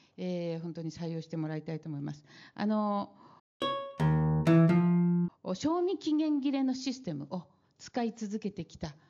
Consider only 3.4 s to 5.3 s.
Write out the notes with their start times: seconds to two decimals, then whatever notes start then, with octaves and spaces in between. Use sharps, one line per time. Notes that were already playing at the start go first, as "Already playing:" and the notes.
3.62 C#5
4.00 D#2
4.47 E3
4.69 F3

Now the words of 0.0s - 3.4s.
えー本当に採用してもらいたいと思います。あの